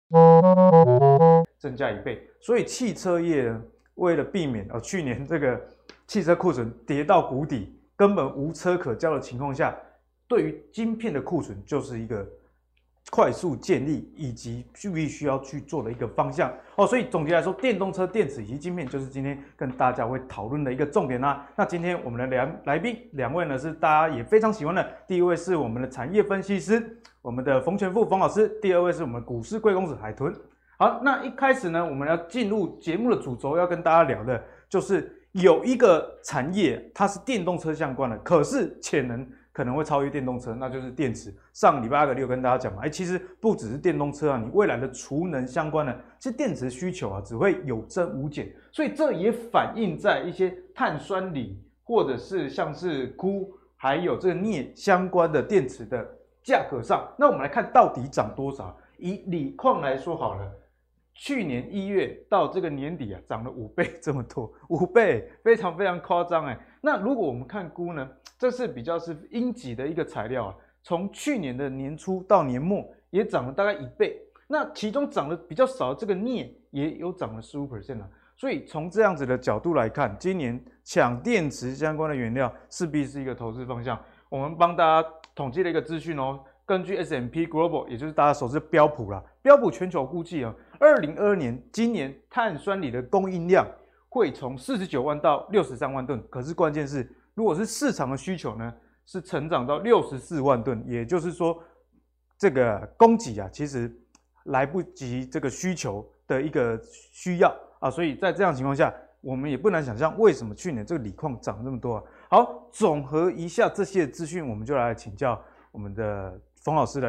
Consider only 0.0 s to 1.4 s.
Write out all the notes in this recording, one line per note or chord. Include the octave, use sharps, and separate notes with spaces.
E3
F#3
F#3
E3
B2
C#3
E3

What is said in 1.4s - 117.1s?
增加一倍，所以汽车业呢，为了避免哦，去年这个汽车库存跌到谷底，根本无车可交的情况下，对于晶片的库存就是一个快速建立以及必须要去做的一个方向哦。所以总结来说，电动车电池以及晶片就是今天跟大家会讨论的一个重点啦。那今天我们的两来宾两位呢，是大家也非常喜欢的，第一位是我们的产业分析师，我们的冯全富冯老师，第二位是我们股市贵公子海豚。好，那一开始呢，我们要进入节目的主轴，要跟大家聊的，就是有一个产业，它是电动车相关的，可是潜能可能会超越电动车，那就是电池。上礼拜阿格力有跟大家讲嘛，哎，其实不只是电动车啊，你未来的储能相关的，其实电池需求啊，只会有增无减，所以这也反映在一些碳酸锂或者是像是钴还有这个镍相关的电池的价格上。那我们来看到底涨多少？以锂矿来说好了。去年一月到这个年底啊，涨了五倍这么多，五倍非常非常夸张哎。那如果我们看鈷呢，这是比较是阴极的一个材料啊，从去年的年初到年末也涨了大概一倍。那其中涨得比较少的这个镍也有涨了十五 percent 啊。所以从这样子的角度来看，今年抢电池相关的原料势必是一个投资方向。我们帮大家统计了一个资讯哦。根据 S M P Global，也就是大家熟知的标普啦，标普全球估计啊，二零二二年今年碳酸锂的供应量 会从四十九万到六十三万吨。可是关键是，如果是市场的需求呢，是成长到六十四万吨，也就是说，这个供给啊，其实来不及这个需求的一个需要啊，所以在这样情况下。我们也不难想象，为什么去年这个锂矿涨这么多啊？好，总和一下这些资讯，我们就来请教我们的冯老师的。